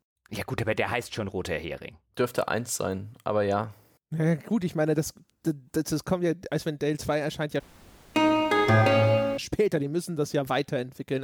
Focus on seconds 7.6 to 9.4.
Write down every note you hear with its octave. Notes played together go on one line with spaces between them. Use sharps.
D#4
G#4
A2
C#4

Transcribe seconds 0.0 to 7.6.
Ja gut, aber der heißt schon roter Hering. Dürfte eins sein, aber ja. Ja, gut, ich meine, das, das, das kommt ja, als wenn Dale 2 erscheint ja